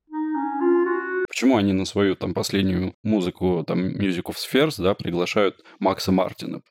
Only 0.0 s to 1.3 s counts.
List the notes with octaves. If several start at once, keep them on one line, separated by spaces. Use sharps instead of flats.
D#4
C#4
F4
F#4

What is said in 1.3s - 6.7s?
Почему они на свою там последнюю музыку, там, Music of Spheres, да, приглашают Макса Мартина